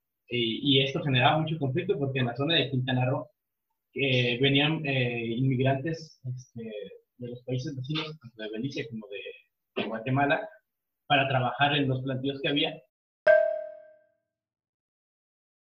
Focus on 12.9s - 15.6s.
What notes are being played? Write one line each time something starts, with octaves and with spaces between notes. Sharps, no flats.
D#5 E5 G6